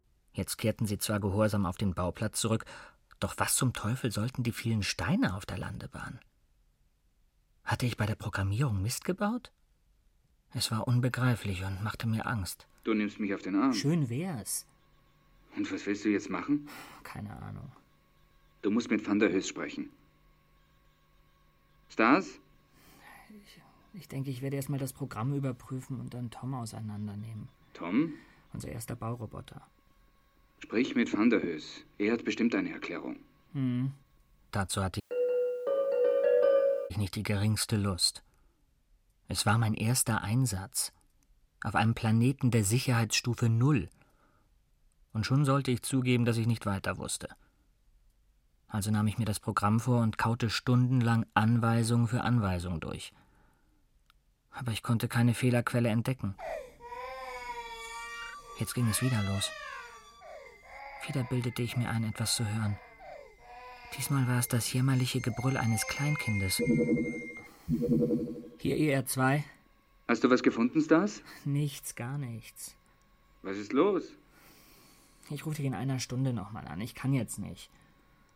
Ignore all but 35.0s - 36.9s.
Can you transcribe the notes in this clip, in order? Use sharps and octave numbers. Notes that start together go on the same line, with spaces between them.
B4
B4
A4 C#5
B4
A4 C#5
B4 D5
A4 C#5